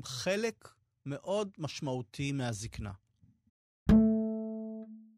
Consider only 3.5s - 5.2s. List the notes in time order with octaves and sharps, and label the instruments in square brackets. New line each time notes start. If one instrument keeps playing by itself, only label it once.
[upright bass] A3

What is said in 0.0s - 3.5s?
חלק מאוד משמעותי מהזקנה.